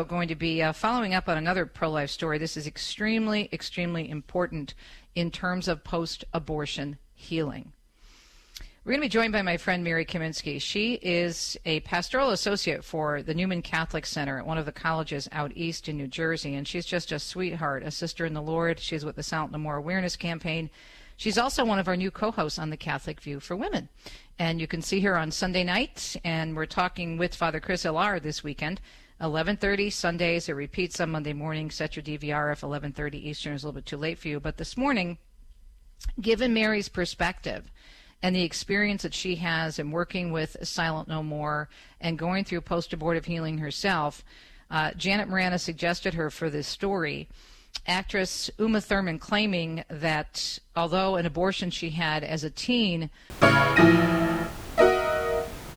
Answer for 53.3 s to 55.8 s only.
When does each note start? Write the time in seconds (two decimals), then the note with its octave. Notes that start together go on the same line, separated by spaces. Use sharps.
53.42 A1 C#3 C#5 F6 C#7
53.76 A1 E3 F3 E4 A#6 D#7
54.78 F#4 A#4 D#5 E5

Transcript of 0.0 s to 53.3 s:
going to be uh, following up on another pro life story. This is extremely, extremely important in terms of post abortion healing. We're going to be joined by my friend Mary Kaminsky. She is a pastoral associate for the Newman Catholic Center at one of the colleges out east in New Jersey, and she's just a sweetheart, a sister in the Lord. She's with the Silent No More Awareness Campaign. She's also one of our new co-hosts on the Catholic View for Women. And you can see her on Sunday night, and we're talking with Father Chris Alar this weekend. 11:30 Sundays. It repeats on Monday morning. Set your DVR if 11:30 Eastern is a little bit too late for you. But this morning, given Mary's perspective and the experience that she has in working with Silent No More and going through post abortive healing herself, uh, Janet Morana suggested her for this story. Actress Uma Thurman claiming that although an abortion she had as a teen